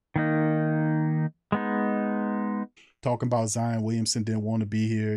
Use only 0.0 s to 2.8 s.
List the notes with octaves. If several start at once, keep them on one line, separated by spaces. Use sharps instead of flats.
D#3 A#3 D#4
G#3 B3 D#4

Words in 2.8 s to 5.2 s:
talking about Zion Williamson didn't want to be here.